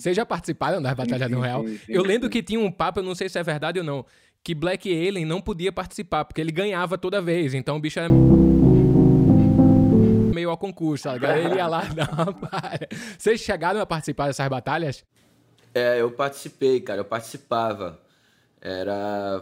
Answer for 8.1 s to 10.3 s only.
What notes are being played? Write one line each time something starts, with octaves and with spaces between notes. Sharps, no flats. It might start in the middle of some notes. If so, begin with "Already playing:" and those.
Already playing: C2 C3 E3
C2 C3 E3
C3 D#3 F#3
C3 D#3 F#3
G#2 E3 C4
G#2 E3 C4
A2 F#3 A3